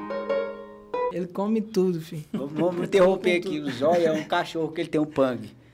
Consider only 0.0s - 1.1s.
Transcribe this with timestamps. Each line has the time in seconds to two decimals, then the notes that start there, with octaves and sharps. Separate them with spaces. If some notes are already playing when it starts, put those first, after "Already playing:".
Already playing: G#3 D#4
0.10 A#4 C#5
0.29 A#4 C#5
0.94 B4